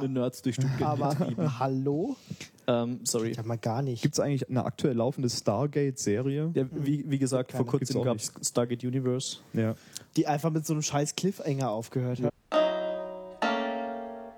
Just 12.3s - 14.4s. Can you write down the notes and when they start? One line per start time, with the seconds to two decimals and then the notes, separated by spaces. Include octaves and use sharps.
12.52 F#3 D#4 E4
13.42 A3 A#3 C#4 G4 A4